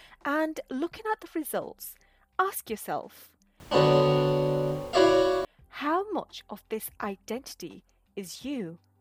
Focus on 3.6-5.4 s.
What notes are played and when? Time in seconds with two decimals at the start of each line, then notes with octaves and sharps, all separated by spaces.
3.71 D3 F#3 B3 C4 D4
4.93 E4 F#4 C#5 D5 E5 F5